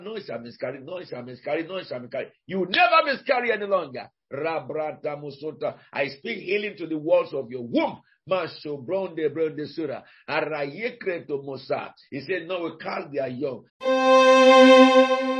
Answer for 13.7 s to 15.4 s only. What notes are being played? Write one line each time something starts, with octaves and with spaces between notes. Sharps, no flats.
C4 C5